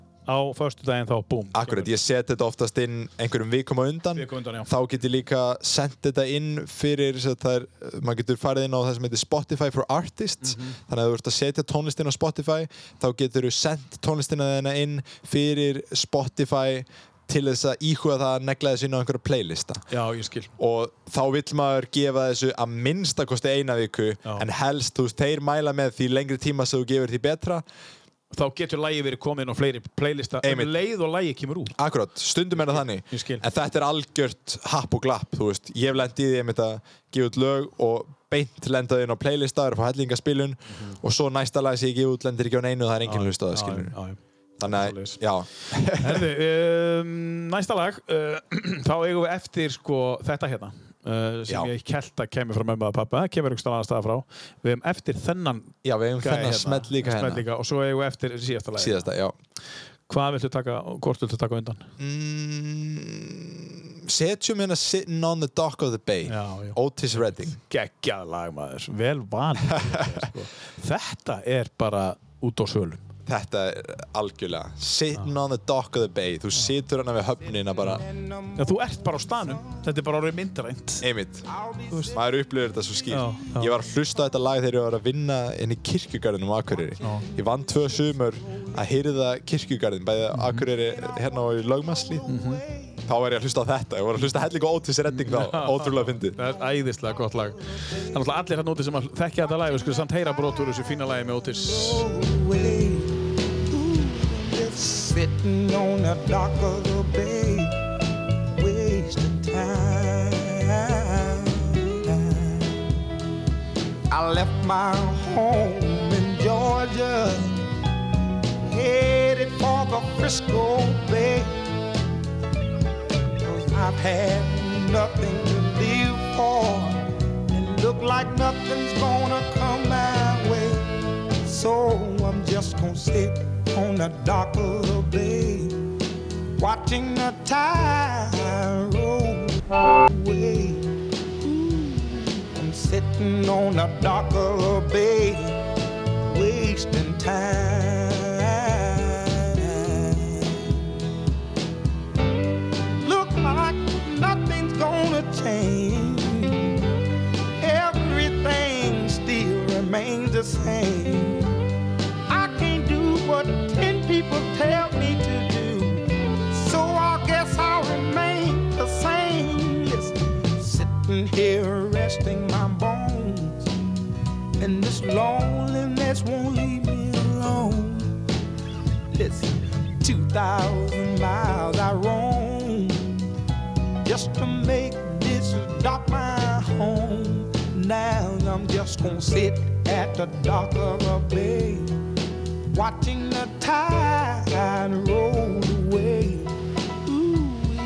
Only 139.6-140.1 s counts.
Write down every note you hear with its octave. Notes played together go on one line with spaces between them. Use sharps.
G3 A5
C3